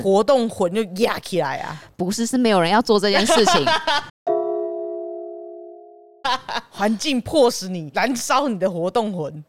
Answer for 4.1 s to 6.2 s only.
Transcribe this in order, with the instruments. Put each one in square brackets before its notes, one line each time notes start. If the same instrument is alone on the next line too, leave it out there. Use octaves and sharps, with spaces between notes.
[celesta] F4 G#4 E5 F5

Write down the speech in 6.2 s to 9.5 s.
环境迫使你燃烧你的活动魂。